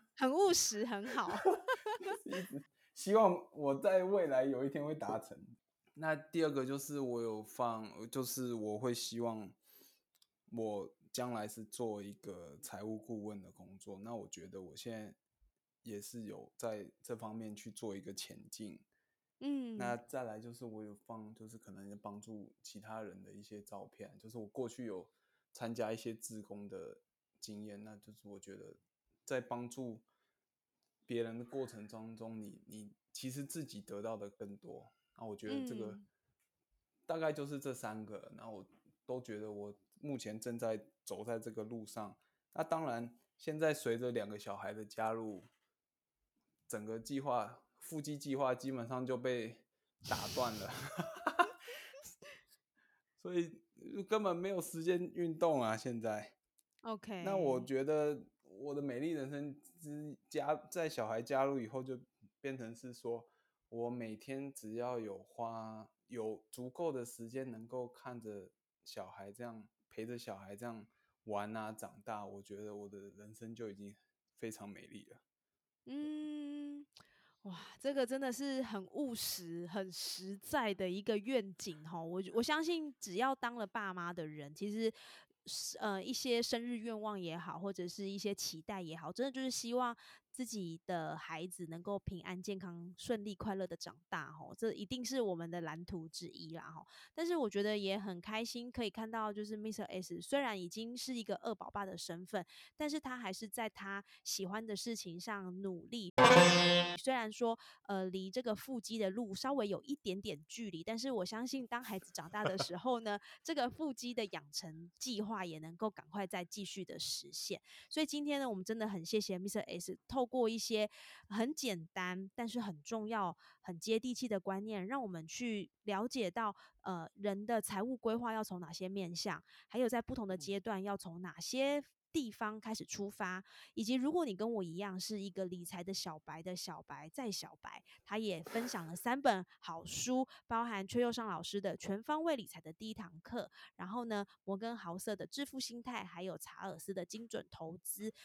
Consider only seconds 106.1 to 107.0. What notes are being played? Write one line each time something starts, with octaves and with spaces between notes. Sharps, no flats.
B2
A#3
B3
F3